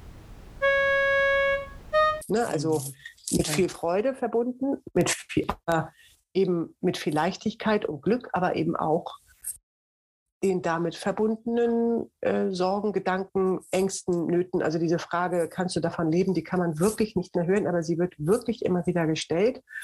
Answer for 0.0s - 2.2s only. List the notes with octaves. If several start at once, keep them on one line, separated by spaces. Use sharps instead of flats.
C#5
D#5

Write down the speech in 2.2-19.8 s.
Ne? Also mhm. mit viel Freude verbunden, mit viel, äh, eben mit viel Leichtigkeit und Glück, aber eben auch den damit verbundenen äh, Sorgen, Gedanken, Ängsten, Nöten. Also diese Frage, kannst du davon leben, die kann man wirklich nicht mehr hören, aber sie wird wirklich immer wieder gestellt.